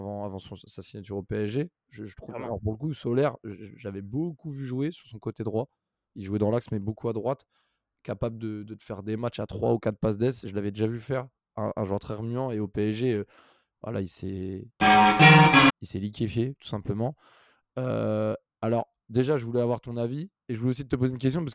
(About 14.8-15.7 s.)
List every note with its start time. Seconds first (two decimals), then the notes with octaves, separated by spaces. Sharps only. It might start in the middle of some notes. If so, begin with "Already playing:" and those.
14.81 G2
15.19 D3 A#4
15.53 B2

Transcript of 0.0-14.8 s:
avant, avant son, sa signature au PSG. Je, je trouve, alors pour le coup, Solaire, j'avais beaucoup vu jouer sur son côté droit. Il jouait dans l'axe, mais beaucoup à droite, capable de, de te faire des matchs à 3 ou 4 passes d'ess. Je l'avais déjà vu faire, un, un joueur très remuant. Et au PSG, euh, voilà, il s'est,